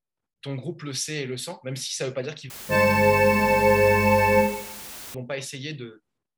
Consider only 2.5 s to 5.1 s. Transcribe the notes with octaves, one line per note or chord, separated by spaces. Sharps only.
G1 G#3 C5 A5 C#7 E7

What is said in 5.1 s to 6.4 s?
ne vont pas essayer de